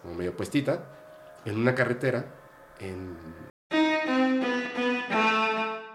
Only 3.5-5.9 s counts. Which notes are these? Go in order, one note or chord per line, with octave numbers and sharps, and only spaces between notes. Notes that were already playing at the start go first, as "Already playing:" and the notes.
D#4
C4
B3
B3
A3